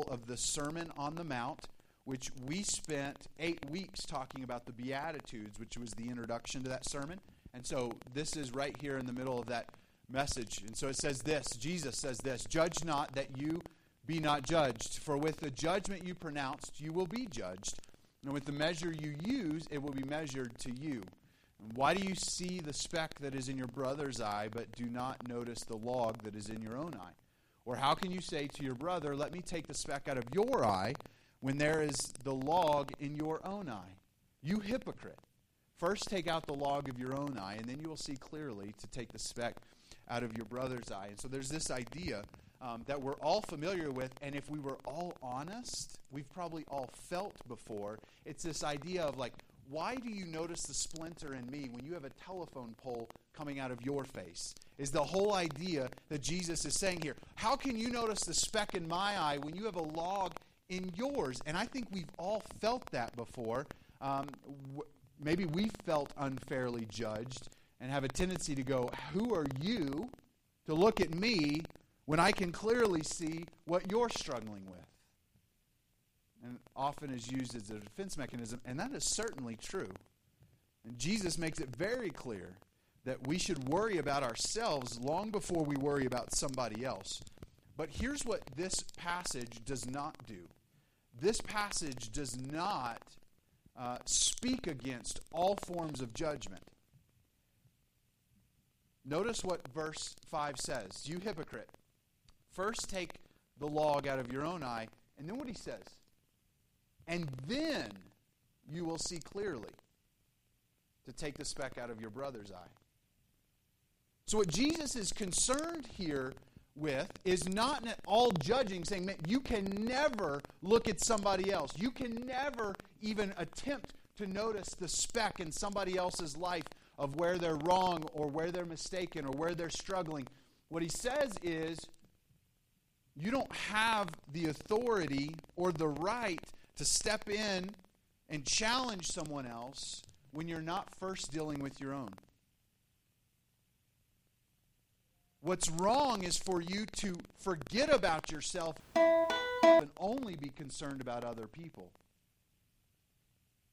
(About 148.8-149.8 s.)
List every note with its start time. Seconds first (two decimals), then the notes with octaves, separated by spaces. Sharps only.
148.96 E4
149.30 B4
149.63 E4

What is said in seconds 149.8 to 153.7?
and only be concerned about other people.